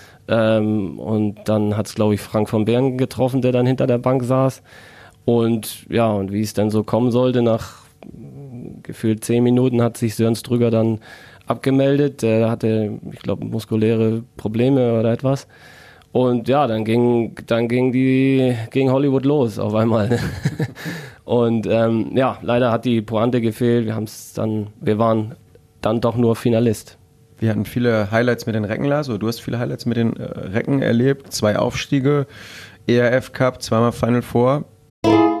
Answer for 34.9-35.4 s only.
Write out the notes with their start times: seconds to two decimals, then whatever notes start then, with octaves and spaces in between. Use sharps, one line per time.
35.04 E4
35.07 A#4
35.10 F4
35.12 G#4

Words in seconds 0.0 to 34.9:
Ähm, und dann hat es, glaube ich, Frank von Bern getroffen, der dann hinter der Bank saß. Und ja, und wie es dann so kommen sollte, nach gefühlt zehn Minuten hat sich Sören Strüger dann abgemeldet. Der hatte, ich glaube, muskuläre Probleme oder etwas. Und ja, dann ging, dann ging die, ging Hollywood los auf einmal. und ähm, ja, leider hat die Pointe gefehlt. Wir haben es dann, wir waren dann doch nur Finalist. Wir hatten viele Highlights mit den Recken, Lars, du hast viele Highlights mit den äh, Recken erlebt. Zwei Aufstiege, ERF Cup, zweimal Final Four.